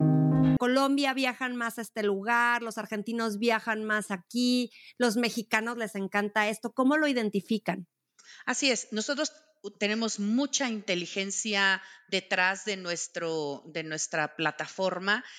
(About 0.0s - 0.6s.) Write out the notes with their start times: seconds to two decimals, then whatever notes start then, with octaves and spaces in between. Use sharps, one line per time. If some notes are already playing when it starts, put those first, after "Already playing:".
Already playing: C3 D#3
0.31 C4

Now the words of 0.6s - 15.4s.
Colombia viajan más a este lugar, los argentinos viajan más aquí, los mexicanos les encanta esto. ¿Cómo lo identifican? Así es, nosotros tenemos mucha inteligencia detrás de, nuestro, de nuestra plataforma